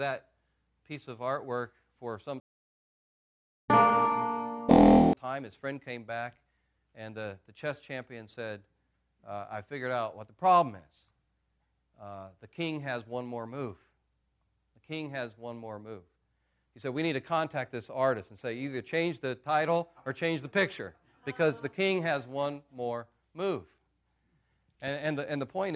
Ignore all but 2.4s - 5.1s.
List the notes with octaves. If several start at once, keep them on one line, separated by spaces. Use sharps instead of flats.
A#3 D4
E1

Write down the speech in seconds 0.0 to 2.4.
that piece of artwork for some